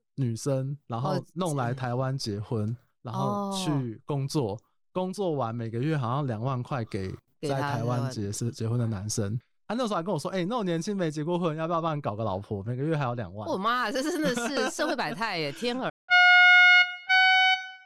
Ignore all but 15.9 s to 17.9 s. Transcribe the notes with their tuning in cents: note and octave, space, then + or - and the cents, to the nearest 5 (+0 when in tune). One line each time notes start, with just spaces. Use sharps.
F#5 -45
F#5 +25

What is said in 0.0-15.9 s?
女生，然后弄来台湾结婚，哦、然后去工作，哦、工作完每个月好像两万块给在台湾结是结婚的男生。他那时候还跟我说：“哎、欸，那么年轻没结过婚，要不要帮你搞个老婆？每个月还有两万。”我妈，这真的是社会百态耶，天儿。